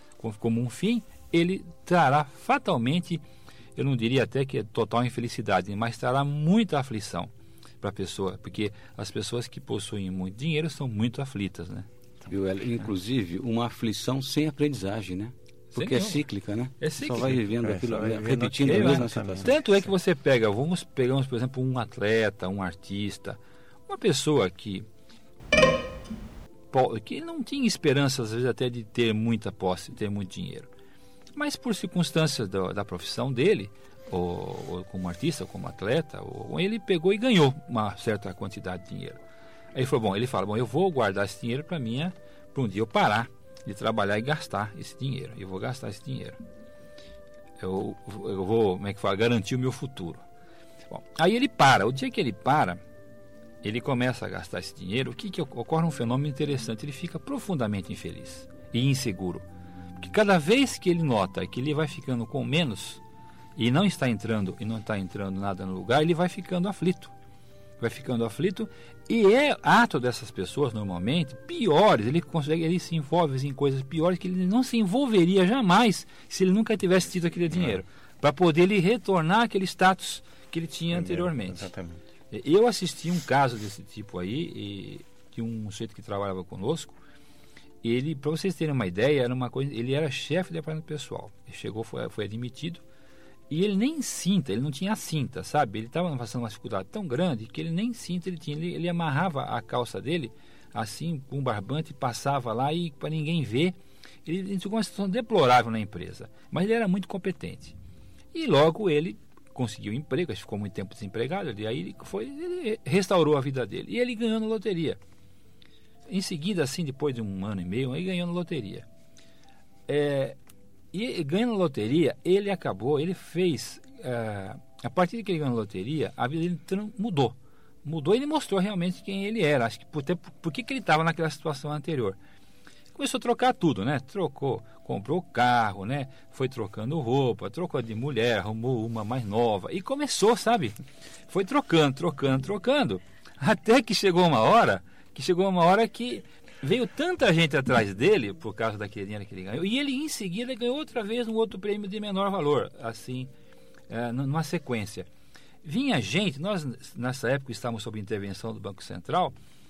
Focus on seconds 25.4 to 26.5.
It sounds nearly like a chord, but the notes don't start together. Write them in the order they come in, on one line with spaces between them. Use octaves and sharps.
D5 D#5 C5